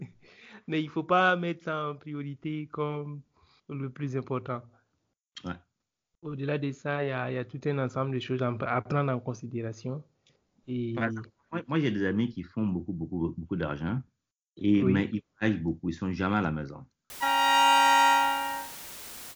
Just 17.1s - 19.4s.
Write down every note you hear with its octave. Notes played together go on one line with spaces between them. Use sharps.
C#4 G5 A#5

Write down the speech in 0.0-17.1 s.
Mais il faut pas mettre ça en priorité comme le plus important. Ouais. Au-delà de ça, il y a, y a, tout un ensemble de choses à prendre en considération. Et... Moi, moi j'ai des amis qui font beaucoup, beaucoup, beaucoup d'argent, et Oui. mais ils voyagent beaucoup, ils sont jamais à la maison.